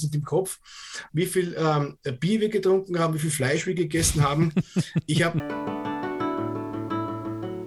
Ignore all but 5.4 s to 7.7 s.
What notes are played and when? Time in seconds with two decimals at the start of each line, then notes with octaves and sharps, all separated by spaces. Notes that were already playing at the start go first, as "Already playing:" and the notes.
Already playing: D3 D5
5.49 A3 B4
5.67 A3 B3
5.85 D3 D4
6.03 A3 F#4
6.20 D3 E4
6.37 A2
6.55 A3
6.73 A2
6.90 A2 E4
7.08 A2
7.25 A2
7.43 F#3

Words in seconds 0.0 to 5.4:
nicht im Kopf, wie viel ähm, Bier wir getrunken haben, wie viel Fleisch wir gegessen haben. ich habe